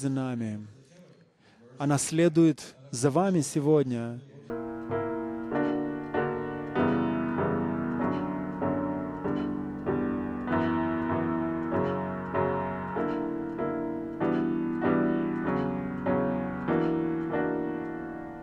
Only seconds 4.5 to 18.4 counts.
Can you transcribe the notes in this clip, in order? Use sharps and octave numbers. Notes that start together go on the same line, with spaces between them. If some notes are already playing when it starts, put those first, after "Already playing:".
Already playing: A#2 A#3 E4
A#2 A#3 E4
D3 A#3 D4 F#4
D3 A#3 D4 F#4
F#2 C#3 E3 G3 B3
F#2 C#3 E3 G3 B3
F#2 D3 F#3 C#4
F#2 D3 F#3 C#4
E2 D3 G3
E2 D3 G3
F#2 E3 B3
F#2 E3 B3
F#2 C#3 F#3 C#4
F#2 C#3 F#3 C#4
D3 A#3 E4
D3 A#3 E4
E3 G3 B3 D4 F#4
E3 G3 B3 D4 F#4
E2 C#3 F#3 C#4
E2 C#3 F#3 C#4
E3 A#3 D4 F#4
E3 A#3 D4 F#4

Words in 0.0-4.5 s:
за нами. Она следует за вами сегодня.